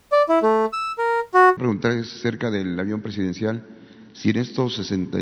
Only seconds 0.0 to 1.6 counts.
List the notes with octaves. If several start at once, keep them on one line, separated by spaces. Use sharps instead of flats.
D5
E4
A3
E6
A#4
F#4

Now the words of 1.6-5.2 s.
preguntar acerca del avión presidencial, si en estos 60